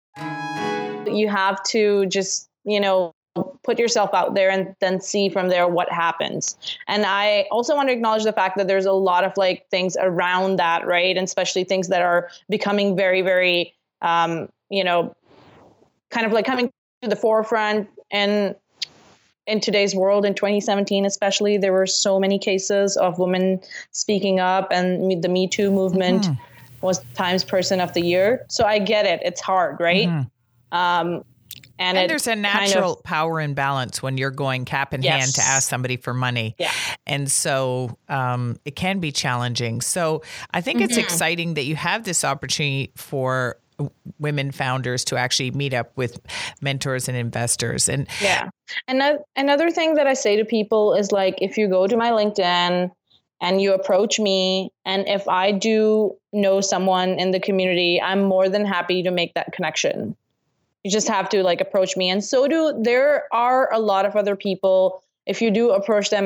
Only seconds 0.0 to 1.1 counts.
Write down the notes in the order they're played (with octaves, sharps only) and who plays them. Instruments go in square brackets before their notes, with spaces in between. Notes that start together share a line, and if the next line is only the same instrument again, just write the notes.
[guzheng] D3 D#3 E4 [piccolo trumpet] G#5
[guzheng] F3 A3 B3 [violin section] F#4 G#4 B4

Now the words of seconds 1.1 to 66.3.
you have to just, you know, put yourself out there and then see from there what happens. And i also want to acknowledge the fact that there's a lot of like things around that right? And especially things that are becoming very very um, you know kind of like coming to the forefront and in today's world in 2017 especially. There were so many cases of women speaking up and the me too movement mm-hmm. was times person of the year. So i get it. It's hard right? Mm-hmm. um, and, and there's a natural kind of, power imbalance when you're going cap in yes. hand to ask somebody for money. Yeah. And so um, it can be challenging. So I think mm-hmm. it's exciting that you have this opportunity for women founders to actually meet up with mentors and investors and yeah and another thing that i say to people is like if you go to my linkedin and you approach me and if i do know someone in the community i'm more than happy to make that connection you just have to like approach me. And so do there are a lot of other people. If you do approach them